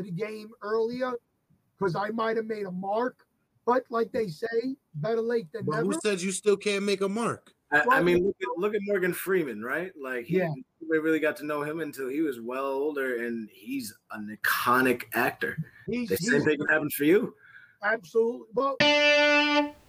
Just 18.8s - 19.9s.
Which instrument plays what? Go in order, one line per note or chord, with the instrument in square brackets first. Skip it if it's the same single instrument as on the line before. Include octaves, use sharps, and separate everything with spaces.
[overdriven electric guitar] D4